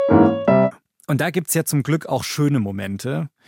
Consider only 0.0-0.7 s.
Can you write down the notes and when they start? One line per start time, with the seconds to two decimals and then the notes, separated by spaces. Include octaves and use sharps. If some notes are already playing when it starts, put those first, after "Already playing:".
Already playing: C#5
0.09 G#2 E3 A#3 C#4 E4
0.48 C3 G3 E5